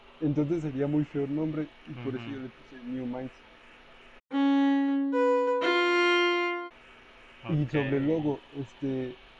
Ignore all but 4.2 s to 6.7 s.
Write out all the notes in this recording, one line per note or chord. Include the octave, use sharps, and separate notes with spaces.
C#4
B4
F4